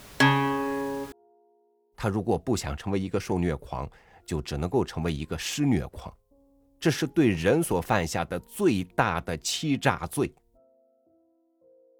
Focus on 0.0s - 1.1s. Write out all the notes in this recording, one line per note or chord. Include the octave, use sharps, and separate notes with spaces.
C#3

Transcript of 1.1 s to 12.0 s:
他如果不想成为一个受虐狂，就只能够成为一个施虐狂，这是对人所犯下的最大的欺诈罪。